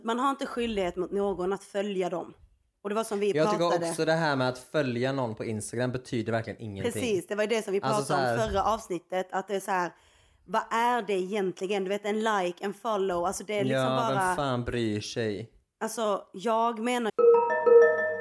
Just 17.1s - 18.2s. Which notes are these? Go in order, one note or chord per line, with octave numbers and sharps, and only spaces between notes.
A#4
A#5
D#5
A#4
D#5
D#5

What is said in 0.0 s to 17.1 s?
man har inte skyldighet mot någon att följa dem. Och det var som vi Jag pratade. tycker också det här med att följa någon på Instagram betyder verkligen ingenting. Precis, det var ju det som vi pratade Alltså, så här- om förra avsnittet. Att det är så här, vad är det egentligen? Du vet en like, en follow, alltså det är liksom ja, bara... vem fan bryr sig? Alltså jag menar